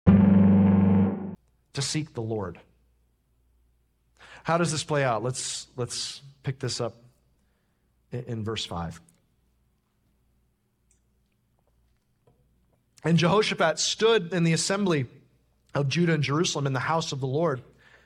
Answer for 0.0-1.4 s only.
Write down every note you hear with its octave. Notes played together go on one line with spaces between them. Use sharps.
G2 F3 G3 A3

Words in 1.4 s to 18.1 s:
to seek the Lord. How does this play out? Let's, let's pick this up in, in verse 5. And Jehoshaphat stood in the assembly of Judah and Jerusalem in the house of the Lord